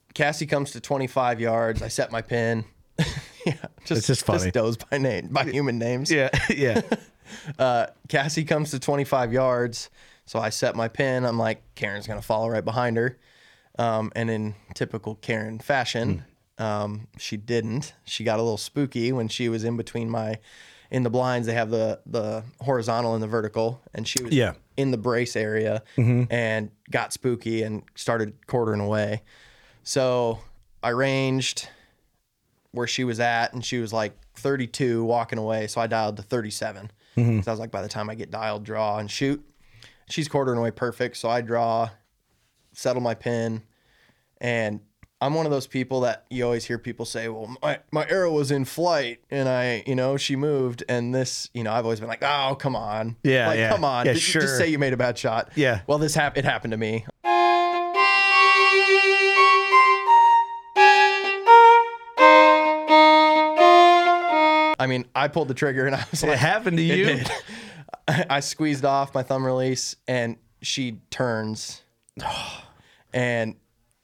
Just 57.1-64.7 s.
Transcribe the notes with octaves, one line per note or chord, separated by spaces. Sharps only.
F4 G#5
G4 C6
C#6
C#6
C6
A#5
G4 G#5
A#4
D#4 C5
D#4
F4 D#5
F5
D#4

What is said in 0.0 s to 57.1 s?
Cassie comes to 25 yards. I set my pin. yeah, just, It's just funny. Just does by name, by human names. Yeah. yeah. Cassie comes to 25 yards. So I set my pin. I'm like, Karen's going to follow right behind her. Um, and in typical Karen fashion, um, she didn't. She got a little spooky when she was in between my, in the blinds, they have the, the horizontal and the vertical. And she was Yeah. in the brace area and got spooky and started quartering away. So I ranged where she was at, and she was like 32 walking away. So I dialed to 37. Mm-hmm. So I was like, by the time I get dialed, draw and shoot, she's quartering away perfect. So I draw, settle my pin, and I'm one of those people that you always hear people say, "Well, my, my arrow was in flight, and I, you know, she moved." And this, you know, I've always been like, "Oh, come on, Yeah, like, yeah. come on, Yeah, just, sure. just say you made a bad shot." Yeah. Well, this happened. It happened to me.